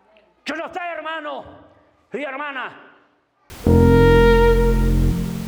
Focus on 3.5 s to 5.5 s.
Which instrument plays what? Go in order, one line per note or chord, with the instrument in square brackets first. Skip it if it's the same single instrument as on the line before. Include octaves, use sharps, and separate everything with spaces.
[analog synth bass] F1 [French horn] A#4